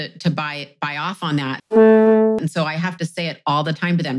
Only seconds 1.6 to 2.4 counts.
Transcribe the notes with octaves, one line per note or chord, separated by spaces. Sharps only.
A3